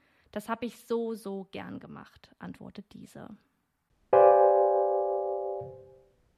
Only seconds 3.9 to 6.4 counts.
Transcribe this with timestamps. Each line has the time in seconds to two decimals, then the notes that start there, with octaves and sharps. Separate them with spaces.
4.13 G4 B4 C5 D5 F5 G#5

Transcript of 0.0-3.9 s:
Das habe ich so, so gern gemacht, antwortet diese.